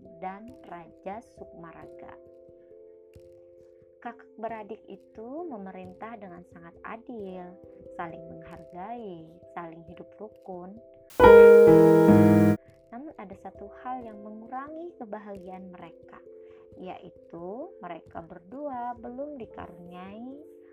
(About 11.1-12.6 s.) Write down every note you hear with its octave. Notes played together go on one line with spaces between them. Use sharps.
B4
G#3 A#4
E3
G#2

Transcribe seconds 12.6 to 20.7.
Namun ada satu hal yang mengurangi kebahagiaan mereka, yaitu mereka berdua belum dikaruniai